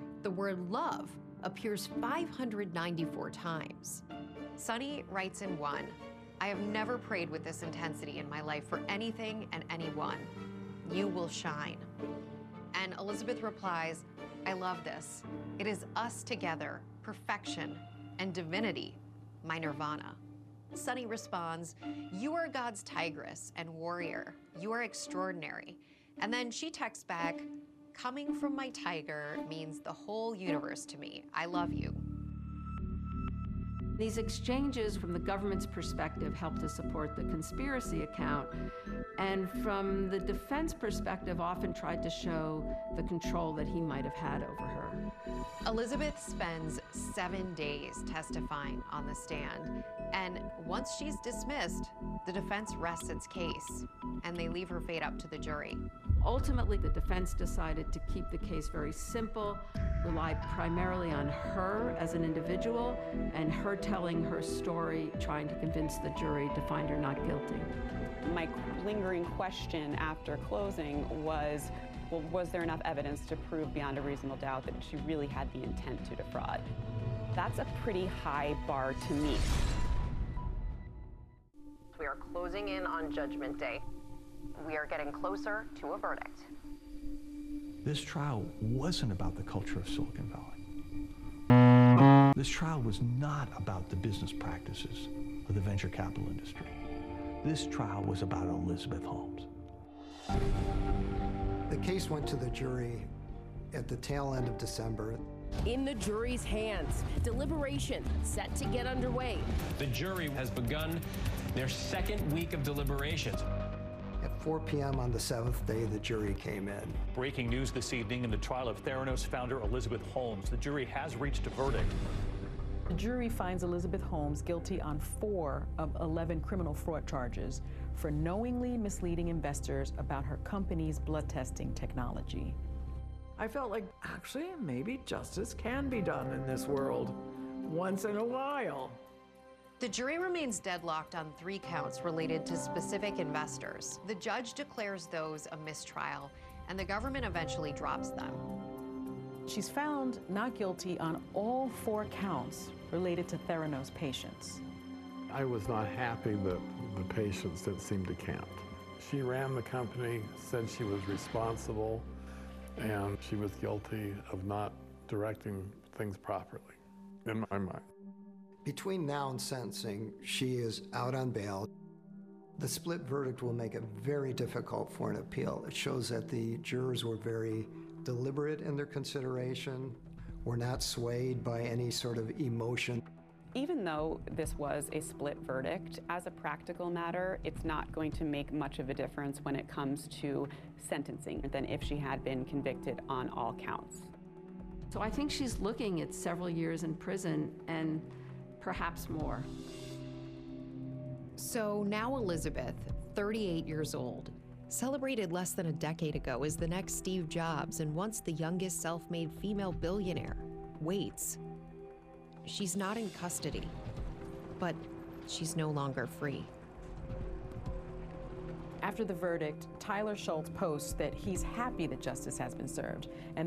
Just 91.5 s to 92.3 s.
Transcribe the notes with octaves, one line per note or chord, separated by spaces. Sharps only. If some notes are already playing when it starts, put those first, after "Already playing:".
Already playing: B2
C#3